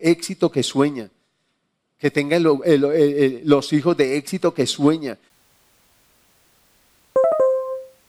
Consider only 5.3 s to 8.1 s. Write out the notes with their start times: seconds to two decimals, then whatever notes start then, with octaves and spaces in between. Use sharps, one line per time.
7.16 C5
7.24 E5
7.32 D#5
7.40 C5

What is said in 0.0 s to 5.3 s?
éxito que sueña, que tenga los hijos de éxito que sueña,